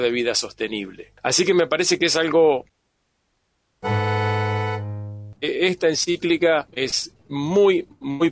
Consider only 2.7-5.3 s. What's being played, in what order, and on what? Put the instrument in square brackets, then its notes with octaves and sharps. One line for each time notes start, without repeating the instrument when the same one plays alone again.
[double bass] G#2 [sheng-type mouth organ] A4 B4 F#5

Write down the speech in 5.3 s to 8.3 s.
e, esta encíclica es muy, muy